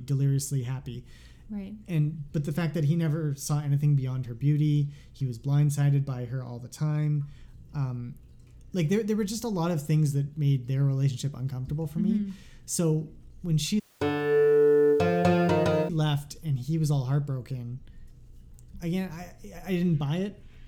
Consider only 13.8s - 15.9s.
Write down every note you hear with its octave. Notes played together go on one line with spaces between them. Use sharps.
D3
F3
F3
D#3
D#3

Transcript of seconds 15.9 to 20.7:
left and he was all heartbroken again i i didn't buy it